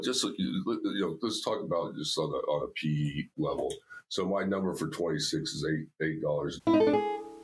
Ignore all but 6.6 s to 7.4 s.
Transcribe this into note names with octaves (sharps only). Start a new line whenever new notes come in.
E4
D#4
A4
D4
G#4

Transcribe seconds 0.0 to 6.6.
just, uh, you know, let's talk about just on a, on a PE level. So my number for 26 is eight dollars